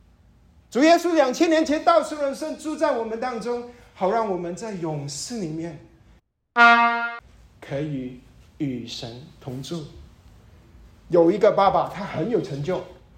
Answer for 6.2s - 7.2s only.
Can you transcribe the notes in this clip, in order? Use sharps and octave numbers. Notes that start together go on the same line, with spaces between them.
A#3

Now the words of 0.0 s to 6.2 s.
主耶稣两千年前道成肉身，住在我们当中，好让我们在勇士里面